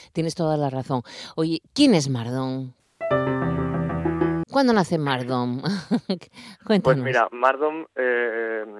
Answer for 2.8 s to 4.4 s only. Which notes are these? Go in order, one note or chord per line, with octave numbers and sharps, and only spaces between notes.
E5
C3 D5
C3
E2
C3
E2
E2
E3
E3